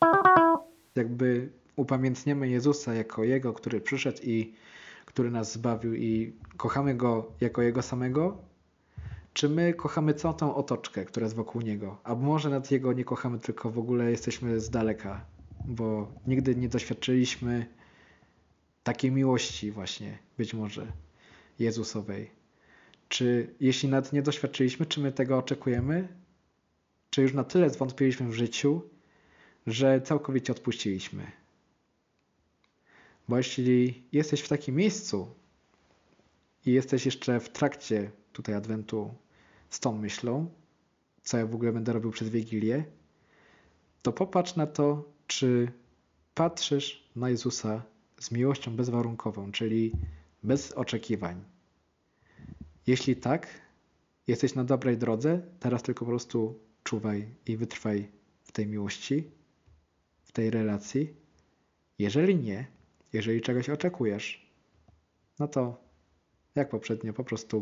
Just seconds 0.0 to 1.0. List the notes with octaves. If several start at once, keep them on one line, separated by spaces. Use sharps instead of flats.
E4
G4
F#4
E4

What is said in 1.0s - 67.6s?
jakby upamiętniemy Jezusa jako Jego, który przyszedł i który nas zbawił i kochamy Go jako Jego samego? Czy my kochamy całą tą otoczkę, która jest wokół Niego? A może nad Jego nie kochamy, tylko w ogóle jesteśmy z daleka, bo nigdy nie doświadczyliśmy takiej miłości właśnie, być może, Jezusowej. Czy jeśli nad nie doświadczyliśmy, czy my tego oczekujemy? Czy już na tyle zwątpiliśmy w życiu, że całkowicie odpuściliśmy? Bo jeśli jesteś w takim miejscu i jesteś jeszcze w trakcie tutaj Adwentu z tą myślą, co ja w ogóle będę robił przez Wigilię, to popatrz na to, czy patrzysz na Jezusa z miłością bezwarunkową, czyli bez oczekiwań. Jeśli tak, jesteś na dobrej drodze, teraz tylko po prostu czuwaj i wytrwaj w tej miłości, tej relacji. Jeżeli nie, jeżeli czegoś oczekujesz, no to jak poprzednio, po prostu